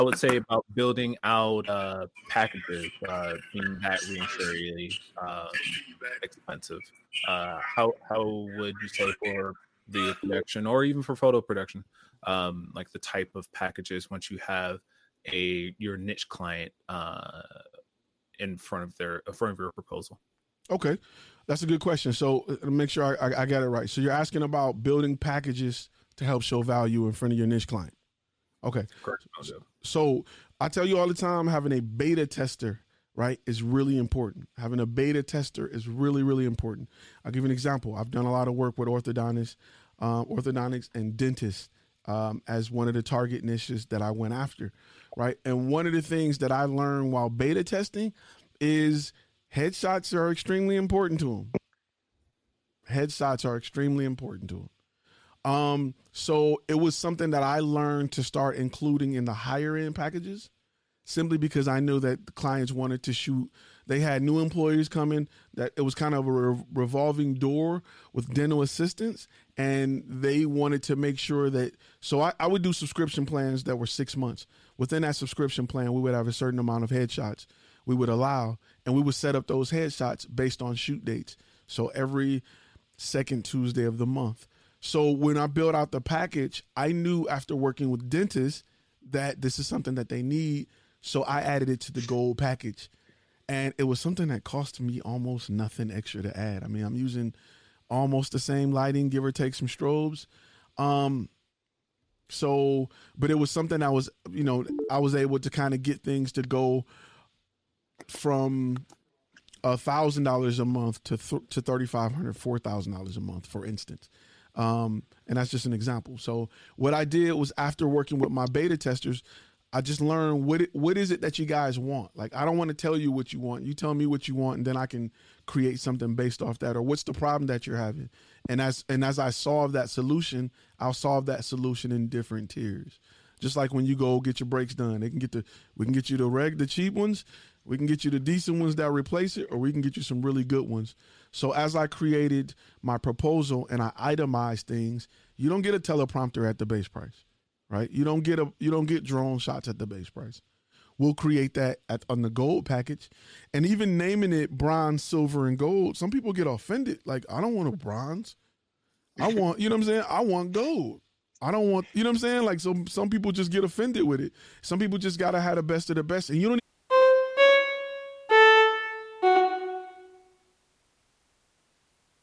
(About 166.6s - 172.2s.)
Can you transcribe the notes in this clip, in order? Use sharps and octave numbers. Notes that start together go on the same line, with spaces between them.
C5
C#5
A4
F#4